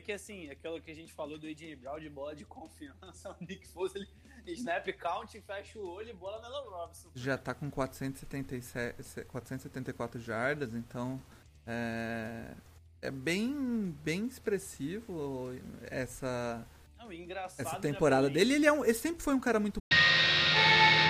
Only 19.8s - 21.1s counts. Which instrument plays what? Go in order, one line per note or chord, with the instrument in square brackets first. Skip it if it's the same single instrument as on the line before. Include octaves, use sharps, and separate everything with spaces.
[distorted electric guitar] D#2 F3 [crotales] A#6
[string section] A4 A5 C#7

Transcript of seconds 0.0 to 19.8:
que, assim, aquilo que a gente falou do AJ Brown de bola de confiança, o Nick Foles, ele snap count, fecha o olho e bola na Robinson. Já tá com 477, 474 jardas, então é, é bem, bem expressivo essa, Não, engraçado, essa temporada né, dele. Ele, é um, ele sempre foi um cara muito